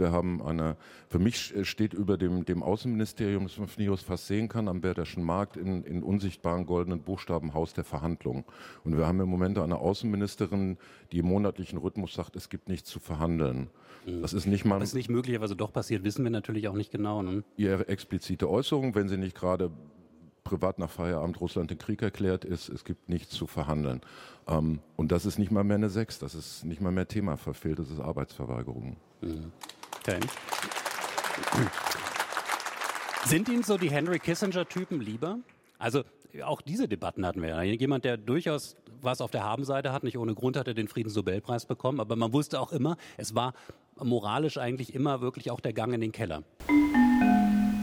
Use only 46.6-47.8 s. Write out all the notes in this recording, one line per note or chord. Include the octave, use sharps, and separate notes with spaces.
D4
B3
G#3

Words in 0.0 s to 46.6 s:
Wir haben eine, für mich steht über dem, dem Außenministerium, das man von hier aus fast sehen kann, am Berderschen Markt in, in unsichtbaren goldenen Buchstaben Haus der Verhandlungen. Und wir haben im Moment eine Außenministerin, die im monatlichen Rhythmus sagt, es gibt nichts zu verhandeln. Mhm. Das ist nicht mal. Was nicht möglicherweise doch passiert, wissen wir natürlich auch nicht genau. Ne? Ihre explizite Äußerung, wenn sie nicht gerade privat nach Feierabend Russland den Krieg erklärt ist, es gibt nichts zu verhandeln. Ähm, und das ist nicht mal mehr eine Sechs, das ist nicht mal mehr Thema verfehlt, das ist Arbeitsverweigerung. Mhm. Sind Ihnen so die Henry Kissinger-Typen lieber? Also auch diese Debatten hatten wir ja. Jemand, der durchaus was auf der Habenseite hat, nicht ohne Grund hat er den Friedensnobelpreis bekommen, aber man wusste auch immer, es war moralisch eigentlich immer wirklich auch der Gang in den Keller